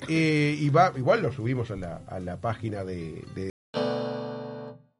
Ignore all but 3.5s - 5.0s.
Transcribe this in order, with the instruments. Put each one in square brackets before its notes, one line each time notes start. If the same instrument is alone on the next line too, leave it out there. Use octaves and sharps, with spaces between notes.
[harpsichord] D2 B2 D3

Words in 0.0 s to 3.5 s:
eh, y va, igual lo subimos a la, a la página de, de